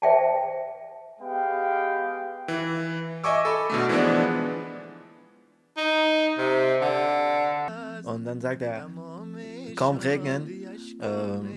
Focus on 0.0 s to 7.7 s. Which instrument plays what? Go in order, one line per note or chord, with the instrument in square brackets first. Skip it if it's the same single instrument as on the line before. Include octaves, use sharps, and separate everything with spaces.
[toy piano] C5 E5 G5 A5
[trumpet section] G#3 B3 G4 F5 G5
[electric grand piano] E3
D#5 E5 G#5 C#6 D6 E6
A4 B5
B2 D3 A3
E3 F3 G#3 B3 D4
[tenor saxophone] D#4
C3
D3